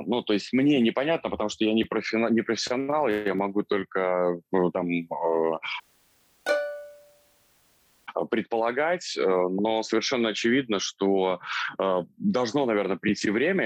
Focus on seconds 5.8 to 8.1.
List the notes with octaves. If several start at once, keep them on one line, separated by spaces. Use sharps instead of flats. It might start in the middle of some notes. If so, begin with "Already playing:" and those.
D5 F#5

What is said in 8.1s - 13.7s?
предполагать, э, но совершенно очевидно, что э, должно, наверное, прийти время.